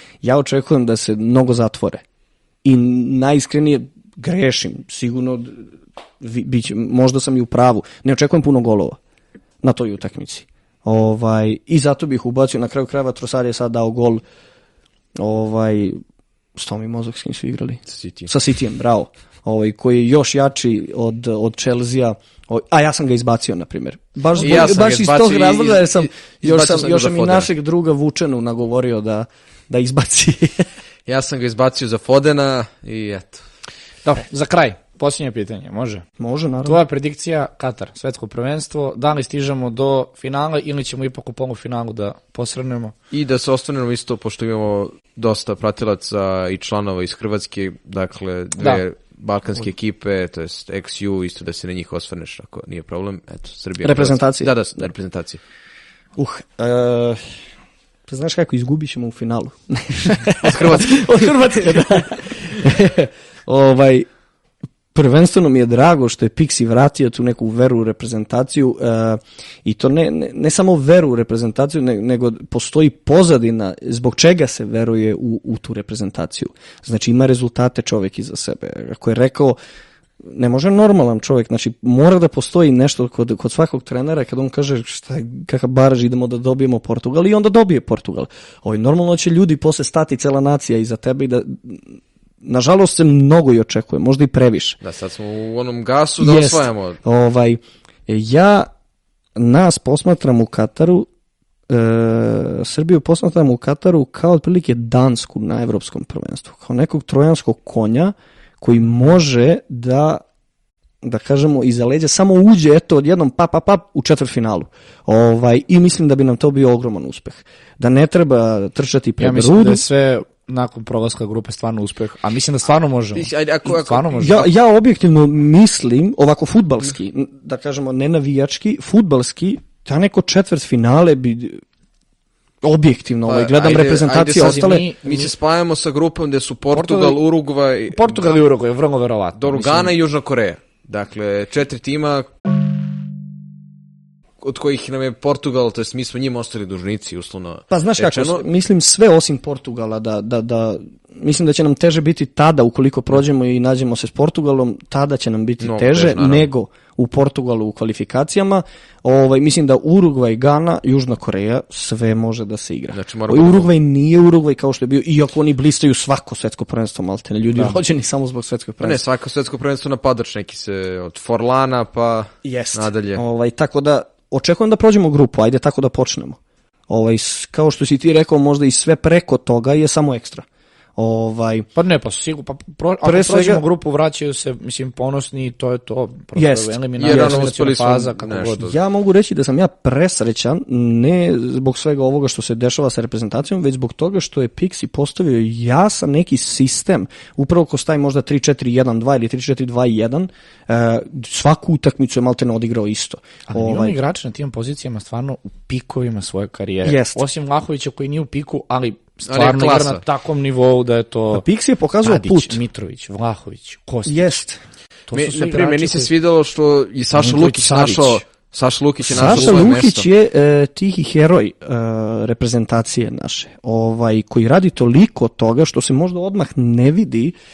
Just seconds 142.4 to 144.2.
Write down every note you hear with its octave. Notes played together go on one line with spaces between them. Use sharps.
D3 G3